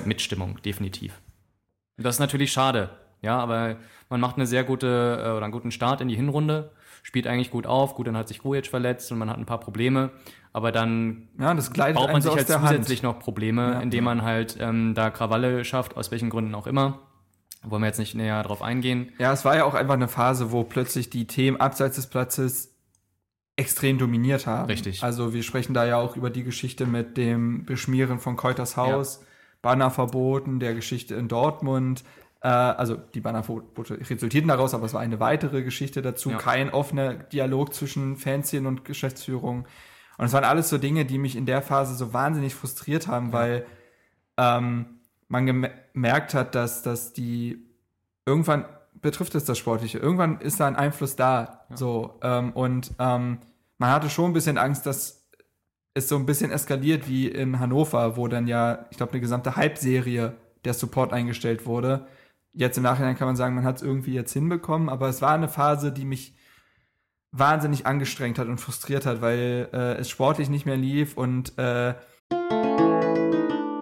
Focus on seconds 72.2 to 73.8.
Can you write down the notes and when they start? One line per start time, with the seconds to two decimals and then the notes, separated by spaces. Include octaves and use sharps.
72.31 F4
72.50 A3
72.63 C#4
72.78 E3
73.02 B4
73.15 B4
73.32 D#4
73.49 D4